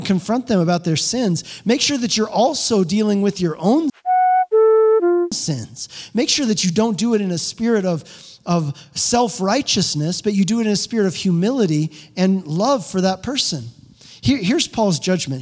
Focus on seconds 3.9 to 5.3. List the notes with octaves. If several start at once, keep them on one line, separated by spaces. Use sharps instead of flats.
F#5
A4
F4